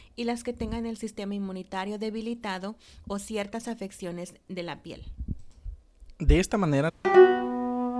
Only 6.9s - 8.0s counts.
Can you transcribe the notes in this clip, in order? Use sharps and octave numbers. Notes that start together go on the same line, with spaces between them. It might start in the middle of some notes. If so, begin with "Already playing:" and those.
G4
B3 F#4